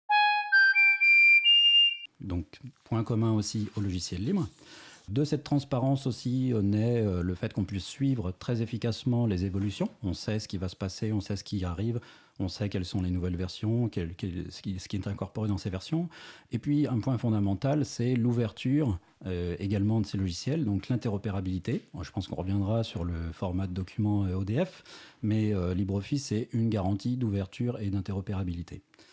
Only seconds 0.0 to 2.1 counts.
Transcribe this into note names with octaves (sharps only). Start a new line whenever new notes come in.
G#5
G6
D7
D7
F7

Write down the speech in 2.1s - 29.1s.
Donc, point commun aussi au logiciel libre. De cette transparence aussi naît euh, le fait qu'on puisse suivre très efficacement les évolutions. On sait ce qui va se passer, on sait ce qui arrive On sait quelles sont les nouvelles versions, ce, qui, est incorporé dans ces versions. Et puis, un point fondamental, c'est l'ouverture euh, également de ces logiciels, donc l'interopérabilité. Je pense qu'on reviendra sur le format de document euh, ODF, mais LibreOffice est une garantie d'ouverture et d'interopérabilité.